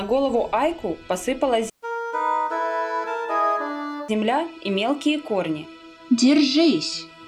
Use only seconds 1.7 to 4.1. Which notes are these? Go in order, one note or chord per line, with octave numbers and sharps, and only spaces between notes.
A#4
D#4 B4
E4 A4 B4
A#4 A5
E4 G#4 D#5
D4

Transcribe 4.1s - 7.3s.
земля и мелкие корни. Держись.